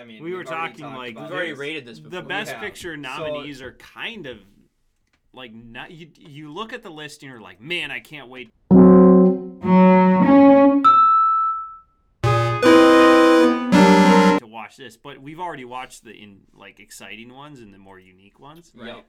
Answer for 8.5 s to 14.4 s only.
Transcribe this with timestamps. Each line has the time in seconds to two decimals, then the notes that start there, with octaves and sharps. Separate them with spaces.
8.71 F#3 C4
9.66 F#3
10.25 C#4
10.85 E6
12.24 A#2 G#4
12.63 C4 E4 B4 D#5
13.40 B3
13.72 F#3 G3 A#3 D4 G4
14.04 C4 A#4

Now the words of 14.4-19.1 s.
to watch this but we've already watched the in like exciting ones and the more unique ones Right.